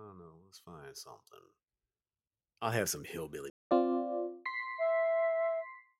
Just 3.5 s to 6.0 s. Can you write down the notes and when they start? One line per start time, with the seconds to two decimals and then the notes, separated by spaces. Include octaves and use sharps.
3.71 C4 F4 D5
4.46 C6 B6 C7
4.79 E5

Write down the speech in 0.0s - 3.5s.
don't know. Let's find something. I'll have some hillbilly